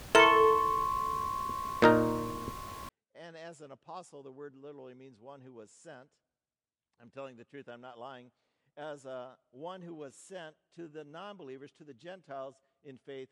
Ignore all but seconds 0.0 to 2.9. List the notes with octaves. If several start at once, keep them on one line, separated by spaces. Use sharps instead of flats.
E4 A4 A#4 C6 C#6
A#2 D#4 A#4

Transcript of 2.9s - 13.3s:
and as an apostle. The word literally means one who was sent. I'm telling the truth, I'm not lying as uh, one who was sent to the non believers, to the Gentiles in faith